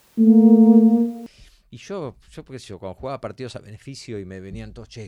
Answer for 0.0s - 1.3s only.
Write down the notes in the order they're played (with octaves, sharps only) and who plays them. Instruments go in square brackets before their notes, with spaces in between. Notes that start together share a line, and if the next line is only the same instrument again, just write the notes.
[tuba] A3 [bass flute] A#3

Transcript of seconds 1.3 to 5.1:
Y yo, yo porque yo, cuando jugaba partidos a beneficio y me venían todos, che,